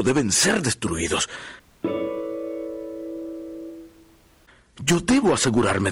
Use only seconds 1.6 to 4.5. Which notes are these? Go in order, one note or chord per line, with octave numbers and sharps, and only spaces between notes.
E4 A4 B4 C#5 D5